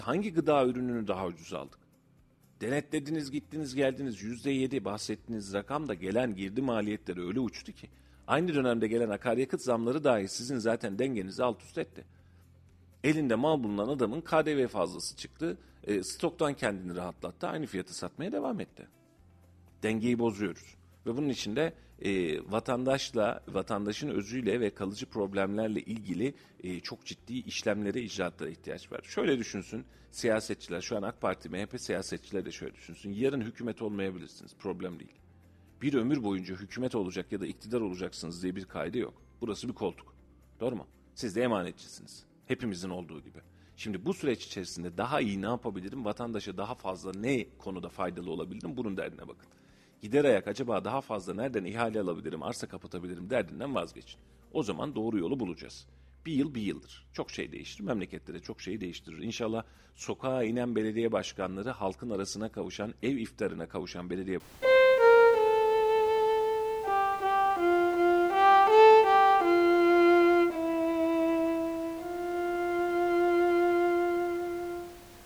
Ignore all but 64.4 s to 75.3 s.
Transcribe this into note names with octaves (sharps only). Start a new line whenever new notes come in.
C5
A#4
A4
G4
G4
F4
F4
G4
A4
G4
F4
E4
F4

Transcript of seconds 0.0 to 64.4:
hangi gıda ürününü daha ucuz aldık? Denetlediniz, gittiniz, geldiniz. Yüzde yedi bahsettiğiniz rakam da gelen girdi maliyetleri öyle uçtu ki. Aynı dönemde gelen akaryakıt zamları dahi sizin zaten dengenizi alt üst etti. Elinde mal bulunan adamın KDV fazlası çıktı. E, stoktan kendini rahatlattı. Aynı fiyatı satmaya devam etti. Dengeyi bozuyoruz. Ve bunun içinde e, vatandaşla, vatandaşın özüyle ve kalıcı problemlerle ilgili e, çok ciddi işlemlere, icraatlara ihtiyaç var. Şöyle düşünsün siyasetçiler, şu an AK Parti, MHP siyasetçiler de şöyle düşünsün. Yarın hükümet olmayabilirsiniz, problem değil. Bir ömür boyunca hükümet olacak ya da iktidar olacaksınız diye bir kaydı yok. Burası bir koltuk. Doğru mu? Siz de emanetçisiniz. Hepimizin olduğu gibi. Şimdi bu süreç içerisinde daha iyi ne yapabilirim? Vatandaşa daha fazla ne konuda faydalı olabilirim? Bunun derdine bakın. Gider ayak acaba daha fazla nereden ihale alabilirim, arsa kapatabilirim derdinden vazgeçin. O zaman doğru yolu bulacağız. Bir yıl bir yıldır. Çok şey değiştirir. Memleketlere çok şey değiştirir. İnşallah sokağa inen belediye başkanları, halkın arasına kavuşan, ev iftarına kavuşan belediye